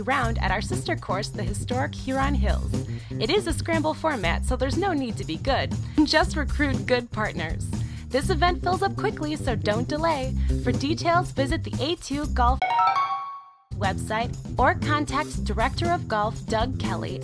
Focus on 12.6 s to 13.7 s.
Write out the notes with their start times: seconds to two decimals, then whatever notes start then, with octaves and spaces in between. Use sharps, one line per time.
12.62 F#5
12.70 A#5
12.79 E6
12.87 G5
12.96 C#6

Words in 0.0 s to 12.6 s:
round at our sister course, the historic Huron Hills. It is a scramble format, so there's no need to be good. Just recruit good partners. This event fills up quickly, so don't delay. For details, visit the A2 Golf